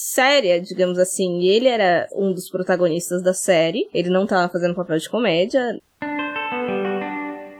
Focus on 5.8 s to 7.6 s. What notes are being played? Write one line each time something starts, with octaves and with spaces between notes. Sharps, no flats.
D4
C5
A4
B3
G3
F#4
D4